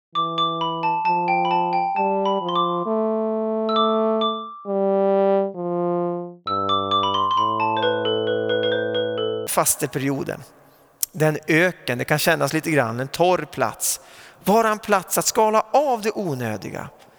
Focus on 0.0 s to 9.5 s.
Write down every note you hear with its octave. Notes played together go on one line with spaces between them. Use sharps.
E3 D6
D6
B5
A5
F3 A5
G5
B5
A5
G5
G3 A5
B5
F3
C6
D6
A3
E6
D6
D6
G3
F3
G2 E6
D6
D6
B5
C6
C6
A2 B5
A5
C5
B4
A4
B4
B4
B4
C5
B4
A4